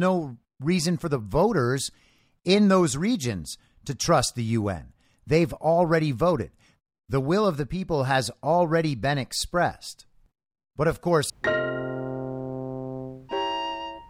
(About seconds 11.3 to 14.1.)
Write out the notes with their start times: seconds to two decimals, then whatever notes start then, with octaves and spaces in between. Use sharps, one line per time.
11.44 C3 F4 A4 D#5 F6 A#6
13.31 E4 G4 C#5 A#5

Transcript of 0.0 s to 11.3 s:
no reason for the voters in those regions to trust the UN. They've already voted. The will of the people has already been expressed. But of course,